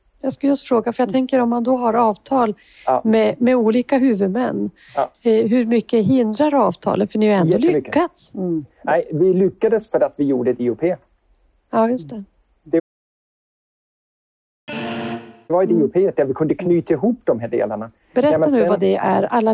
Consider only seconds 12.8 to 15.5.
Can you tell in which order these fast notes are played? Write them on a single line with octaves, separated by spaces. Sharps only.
D4 A3 A#3 F4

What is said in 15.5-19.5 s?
var ett IOP mm. där vi kunde knyta ihop de här delarna. Berätta nu vad det är. Alla